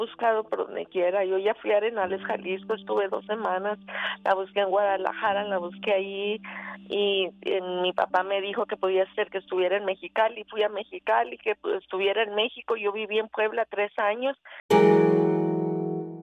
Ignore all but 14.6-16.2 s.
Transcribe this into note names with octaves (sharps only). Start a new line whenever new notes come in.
E3 F#3 G#3 G4 G#4 A#4